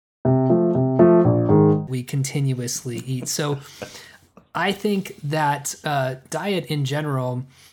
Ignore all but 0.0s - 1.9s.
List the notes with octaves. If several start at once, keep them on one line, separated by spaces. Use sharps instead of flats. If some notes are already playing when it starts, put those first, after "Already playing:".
C3
F3 A3
C3
F3 A3
A#1
G#2 D#3 G#3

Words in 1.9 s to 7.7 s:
we continuously eat. So I think that uh, diet in general